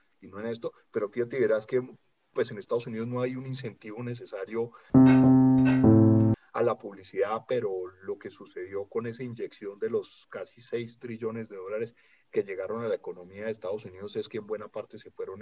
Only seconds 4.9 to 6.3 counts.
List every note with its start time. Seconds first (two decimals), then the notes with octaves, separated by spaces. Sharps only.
4.94 C3
5.24 C3
5.84 A2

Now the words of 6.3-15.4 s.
a la publicidad, pero lo que sucedió con esa inyección de los casi 6 trillones de dólares que llegaron a la economía de Estados Unidos es que en buena parte se fueron